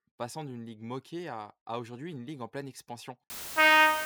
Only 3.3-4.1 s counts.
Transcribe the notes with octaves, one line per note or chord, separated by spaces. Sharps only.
D#4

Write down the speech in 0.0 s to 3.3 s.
passant d'une ligue moquée à, aujourd'hui une ligue en pleine expansion.